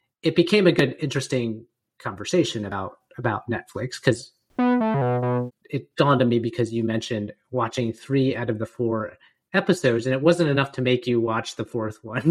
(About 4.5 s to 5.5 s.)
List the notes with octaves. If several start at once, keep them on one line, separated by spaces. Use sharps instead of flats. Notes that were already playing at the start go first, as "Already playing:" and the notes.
B3
A3
C#3
B2
B2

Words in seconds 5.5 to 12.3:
it dawned on me because you mentioned watching three out of the four episodes, and it wasn't enough to make you watch the fourth one.